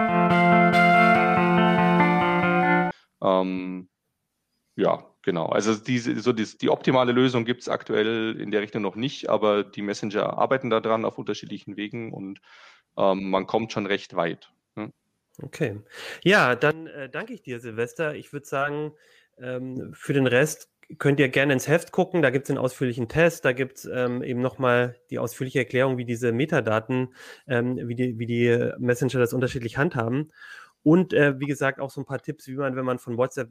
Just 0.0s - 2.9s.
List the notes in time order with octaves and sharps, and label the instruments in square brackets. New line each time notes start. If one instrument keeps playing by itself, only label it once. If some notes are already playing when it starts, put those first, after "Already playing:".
Already playing: [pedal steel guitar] A3 [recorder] F5
[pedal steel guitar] F3
[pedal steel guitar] F3 [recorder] F5
[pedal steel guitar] A3
[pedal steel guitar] F3 [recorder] F5
[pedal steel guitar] A3
[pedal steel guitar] F3 [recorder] F#5
[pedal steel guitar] F3
A3
F3
D4
F3
F3
D4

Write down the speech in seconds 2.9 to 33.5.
Ähm, ja, genau. Also diese, so die, die optimale Lösung gibt es aktuell in der Richtung noch nicht, aber die Messenger arbeiten daran auf unterschiedlichen Wegen und ähm, man kommt schon recht weit. Okay. Ja, dann äh, danke ich dir, Silvester. Ich würde sagen, ähm, für den Rest könnt ihr gerne ins Heft gucken. Da gibt es einen ausführlichen Test, da gibt es ähm, eben nochmal die ausführliche Erklärung, wie diese Metadaten, ähm, wie, die, wie die Messenger das unterschiedlich handhaben. Und äh, wie gesagt, auch so ein paar Tipps, wie man, wenn man von WhatsApp